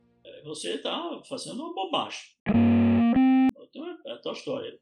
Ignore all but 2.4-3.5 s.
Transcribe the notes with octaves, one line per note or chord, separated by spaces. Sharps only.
G#3
G2 A#3
C4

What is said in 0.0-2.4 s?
é, você está fazendo uma bobagem.